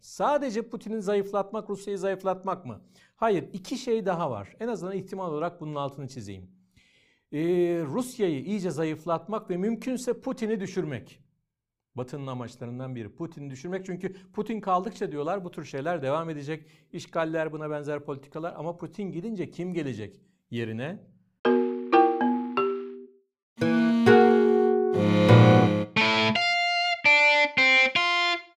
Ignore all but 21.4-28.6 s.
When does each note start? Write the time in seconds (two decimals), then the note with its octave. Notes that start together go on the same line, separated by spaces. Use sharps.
21.45 B3 F#4 A#4
21.93 E4 F4 A#4 G5
22.21 B3
22.57 G4
23.61 E3 A#3
24.06 F#4 G#4 A#4
24.95 G#2 F3
25.29 A#2 B3 F#4
25.97 A3 E4
26.36 F5
27.06 D4
27.58 C4
27.96 F4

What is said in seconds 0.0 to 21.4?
Sadece Putin'i zayıflatmak, Rusya'yı zayıflatmak mı? Hayır, iki şey daha var. En azından ihtimal olarak bunun altını çizeyim. Ee, Rusya'yı iyice zayıflatmak ve mümkünse Putin'i düşürmek. Batı'nın amaçlarından biri Putin'i düşürmek. Çünkü Putin kaldıkça diyorlar bu tür şeyler devam edecek. İşgaller buna benzer politikalar ama Putin gidince kim gelecek yerine?